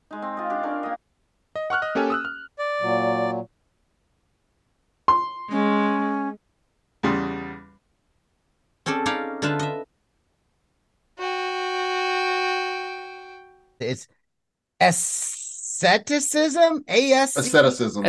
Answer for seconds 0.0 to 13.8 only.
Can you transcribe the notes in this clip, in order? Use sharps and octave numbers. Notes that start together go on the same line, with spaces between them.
G#3 D#4
C4
F4 D#5
D4 G4 D5
C#4 D4 A#4
A#3 D#5
D#5
F#5 C#6 F6 F#6
D#5
A#3 C#4 G4 A4 G#5
D#6 E6 F#6
F6
D5
A#2 F#3
C6
G#3 C#4
E2 C#3 G3 C6
C4 C#4 G#4 A4 D5
C#4 D#4 C#5 D5 F5 B5
D3 F4 B4 E5 A5
D#5 E5
F#4 G5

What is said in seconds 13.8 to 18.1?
It's asceticism, A S Asceticism. yeah.